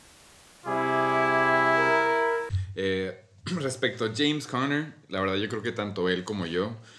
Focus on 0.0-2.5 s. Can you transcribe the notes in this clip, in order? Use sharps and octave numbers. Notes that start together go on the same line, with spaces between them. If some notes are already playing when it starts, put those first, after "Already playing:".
C3 G3 E4 G#4 D6
A#4